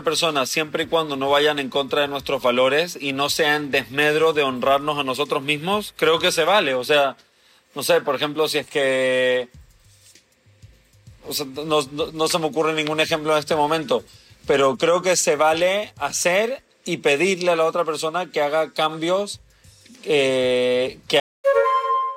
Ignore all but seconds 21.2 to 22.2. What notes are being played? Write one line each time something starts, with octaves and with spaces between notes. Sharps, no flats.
C#5
A#4
C6